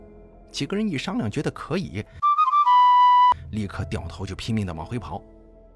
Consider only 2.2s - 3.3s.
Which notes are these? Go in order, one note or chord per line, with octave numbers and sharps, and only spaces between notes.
D6
D#6
C6
D6
B5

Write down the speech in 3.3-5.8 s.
立刻掉头就拼命的往回跑。